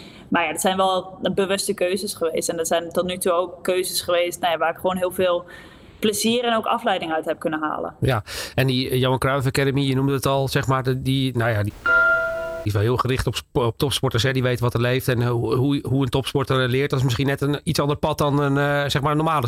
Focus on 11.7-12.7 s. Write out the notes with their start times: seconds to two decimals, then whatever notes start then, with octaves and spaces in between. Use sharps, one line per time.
11.86 F4 B4 E5 F6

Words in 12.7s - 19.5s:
is wel heel gericht op, op topsporters. Hè? Die weet wat er leeft en hoe, hoe een topsporter leert. Dat is misschien net een iets ander pad dan een, uh, zeg maar, een normale